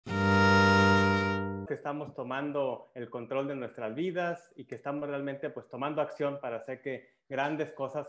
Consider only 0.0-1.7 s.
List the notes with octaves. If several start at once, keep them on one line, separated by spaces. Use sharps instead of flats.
G2 A#4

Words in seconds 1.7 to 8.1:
que estamos tomando el control de nuestras vidas y que estamos realmente pues tomando acción para hacer que grandes cosas